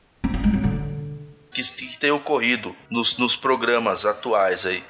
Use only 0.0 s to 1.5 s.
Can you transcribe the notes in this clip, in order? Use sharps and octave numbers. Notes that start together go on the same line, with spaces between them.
C4
F4
G#3
F#3
D3